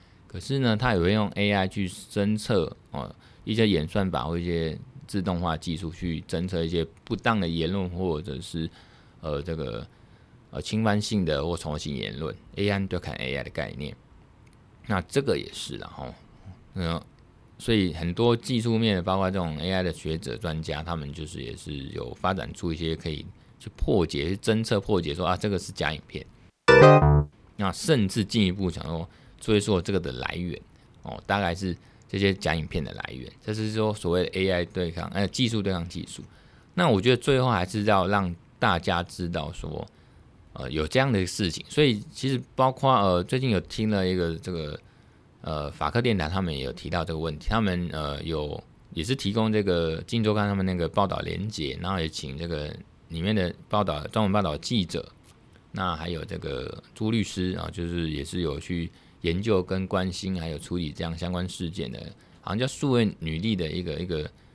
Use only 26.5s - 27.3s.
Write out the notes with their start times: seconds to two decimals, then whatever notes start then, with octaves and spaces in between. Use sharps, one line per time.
26.68 C2 A#4 B4 A5 D6 E7
26.81 D3 G4 C5 D#5 D#6
27.02 D2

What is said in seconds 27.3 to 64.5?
那甚至进一步想说，追溯这个的来源哦，大概是这些假影片的来源。这是说所谓的 AI 对抗，哎，技术对抗技术。那我觉得最后还是要让大家知道说，呃，有这样的事情。所以其实包括呃，最近有听了一个这个。呃，法客电台他们也有提到这个问题，他们呃有也是提供这个《金周刊》他们那个报道连结，然后也请这个里面的报道专门报道记者，那还有这个朱律师啊，就是也是有去研究跟关心，还有处理这样相关事件的，好像叫数位女力的一个一个